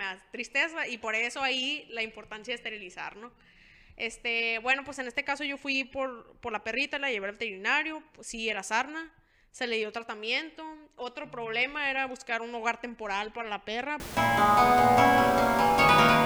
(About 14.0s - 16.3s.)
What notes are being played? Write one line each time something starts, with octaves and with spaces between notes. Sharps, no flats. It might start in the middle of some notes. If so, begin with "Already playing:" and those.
A#2 E4
G#3
B3
A#2
C#4 E4
G3
A#3
E3
D#3 C#5
B4
A#3 A#4
B4